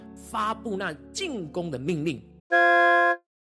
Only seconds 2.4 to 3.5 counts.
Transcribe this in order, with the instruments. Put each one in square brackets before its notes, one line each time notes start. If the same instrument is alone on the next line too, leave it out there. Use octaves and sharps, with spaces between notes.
[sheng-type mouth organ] F4 C5 [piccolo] G#6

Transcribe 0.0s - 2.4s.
发布那进攻的命令，